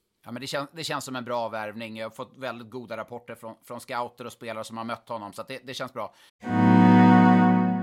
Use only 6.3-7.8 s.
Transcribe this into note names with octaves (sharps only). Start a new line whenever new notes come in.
A2 F#3 B3 D#4 F#4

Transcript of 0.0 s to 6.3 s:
Ja, men det, kän, det känns som en bra värvning. Jag har fått väldigt goda rapporter från, från scouter och spelare som har mött honom, så det, det, känns bra.